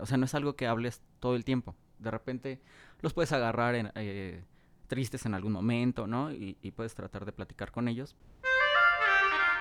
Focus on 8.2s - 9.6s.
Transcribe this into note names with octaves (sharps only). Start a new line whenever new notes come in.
C5
D5
F5
A4
G4
G4
D#4
F4